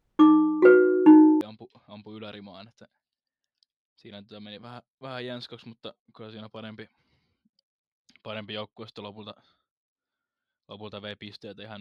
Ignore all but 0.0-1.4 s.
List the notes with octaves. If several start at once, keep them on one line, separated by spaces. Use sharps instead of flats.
D#4 D6
F#4 B4
D#4